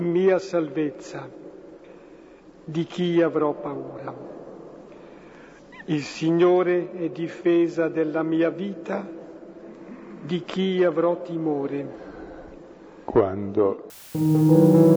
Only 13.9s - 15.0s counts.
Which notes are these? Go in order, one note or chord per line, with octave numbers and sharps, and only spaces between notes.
D#3
D#3
E3
F#3
E3